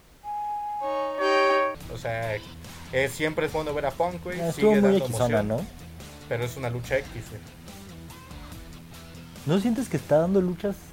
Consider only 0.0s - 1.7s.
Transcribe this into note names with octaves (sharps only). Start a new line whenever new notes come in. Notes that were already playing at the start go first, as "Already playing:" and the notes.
G#5
D#4 C#5
D#4 G4 C#5 G5